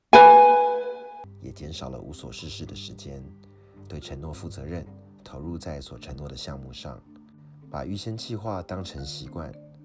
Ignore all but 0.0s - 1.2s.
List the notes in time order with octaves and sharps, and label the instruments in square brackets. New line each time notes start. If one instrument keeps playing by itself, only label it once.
[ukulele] B4 G#5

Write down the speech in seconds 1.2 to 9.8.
也减少了无所事事的时间。对承诺负责任。投入在所承诺的项目上，把预先计划当成习惯，